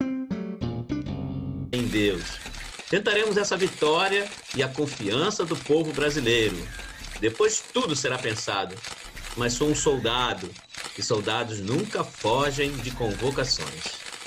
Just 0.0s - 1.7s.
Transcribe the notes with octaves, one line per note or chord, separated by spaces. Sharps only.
C4
F#3 G3 A3
E1 A#2
C2 D4
F#1 C2